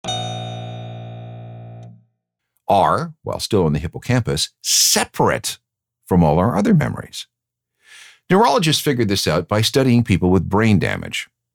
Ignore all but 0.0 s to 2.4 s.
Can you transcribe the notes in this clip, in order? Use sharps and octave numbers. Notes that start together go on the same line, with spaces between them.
A#1 F#5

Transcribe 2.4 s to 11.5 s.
are, while still in the hippocampus, separate from all our other memories. Neurologists figured this out by studying people with brain damage.